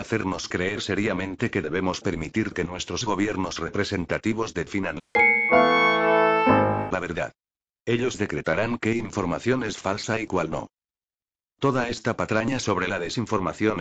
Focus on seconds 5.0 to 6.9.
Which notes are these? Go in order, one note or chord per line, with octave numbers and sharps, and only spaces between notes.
A#4 G#5 C7 C#7
E3 A3 B3 F5 C#6
A4
G#1 C4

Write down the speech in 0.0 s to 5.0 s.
hacernos creer seriamente que debemos permitir que nuestros gobiernos representativos definan